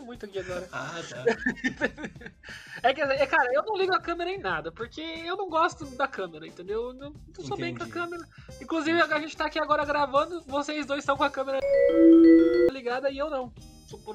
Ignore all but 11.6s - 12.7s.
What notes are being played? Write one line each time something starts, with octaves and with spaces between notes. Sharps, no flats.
C#5
B4
E4
E4
B4
F4
B4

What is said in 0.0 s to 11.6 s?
muito aqui agora. Ah, tá. é que, é, cara, eu não ligo a câmera em nada, porque eu não gosto da câmera, entendeu? Eu não, não sou bem com a câmera. Inclusive, a gente tá aqui agora gravando, vocês dois estão com a câmera